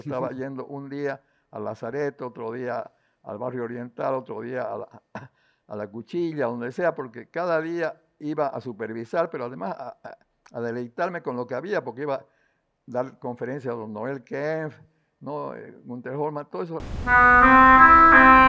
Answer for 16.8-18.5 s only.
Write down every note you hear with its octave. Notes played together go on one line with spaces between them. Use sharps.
B3
C4
E4
C4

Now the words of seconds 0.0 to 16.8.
estaba yendo un día al Lazareto, otro día al barrio oriental, otro día a la, cuchilla, donde sea, porque cada día iba a supervisar, pero además a, deleitarme con lo que había, porque iba a dar conferencias a don Noel Kempf, ¿no? Eh, Gunter Holman, todo eso